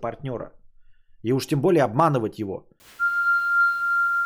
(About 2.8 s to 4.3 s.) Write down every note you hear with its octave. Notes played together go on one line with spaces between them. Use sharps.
F6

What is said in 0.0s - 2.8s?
партнера. И уж тем более обманывать его.